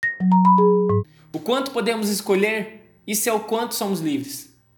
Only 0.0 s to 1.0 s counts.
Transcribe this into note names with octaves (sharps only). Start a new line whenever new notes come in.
A#6
F#3
A#5
B5
G#4
G#2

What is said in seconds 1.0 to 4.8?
O quanto podemos escolher, isso é o quanto somos livres.